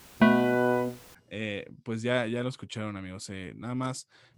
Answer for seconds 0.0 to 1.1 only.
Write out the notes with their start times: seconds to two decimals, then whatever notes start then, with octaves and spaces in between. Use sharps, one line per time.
0.22 B2 A3 B3 B4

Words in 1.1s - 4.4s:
Eh, pues ya, ya lo escucharon, amigos. nada más